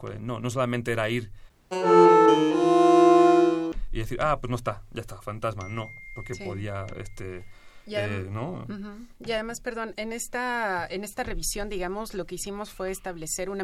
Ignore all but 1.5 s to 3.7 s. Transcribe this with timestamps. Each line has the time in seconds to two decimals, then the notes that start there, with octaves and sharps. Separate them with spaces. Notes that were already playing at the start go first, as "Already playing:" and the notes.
1.71 F#3
1.83 F3 A4
2.06 E3
2.28 D#3
2.50 E3 F4